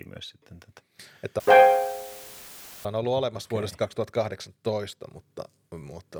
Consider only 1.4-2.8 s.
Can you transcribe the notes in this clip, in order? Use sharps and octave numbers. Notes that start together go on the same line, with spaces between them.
G#4 C5 F5 G5 G#5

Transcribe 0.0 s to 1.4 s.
myös sitten tätä. Että